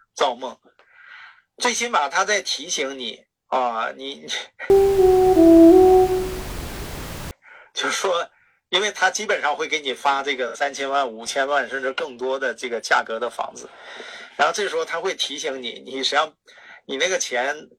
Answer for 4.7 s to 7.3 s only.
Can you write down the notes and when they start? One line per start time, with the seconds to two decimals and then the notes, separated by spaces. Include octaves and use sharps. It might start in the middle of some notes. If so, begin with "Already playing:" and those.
Already playing: G4
4.98 F#4
5.36 E4
5.72 F#4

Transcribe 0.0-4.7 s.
造梦，最起码他在提醒你啊，你你